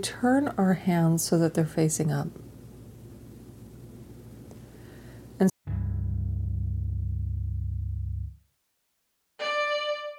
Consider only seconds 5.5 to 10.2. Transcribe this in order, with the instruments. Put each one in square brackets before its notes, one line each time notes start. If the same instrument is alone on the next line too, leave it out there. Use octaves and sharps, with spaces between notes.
[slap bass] C#2 G2 D3 E3
[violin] D5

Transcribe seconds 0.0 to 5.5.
turn our hands so that they're facing up. And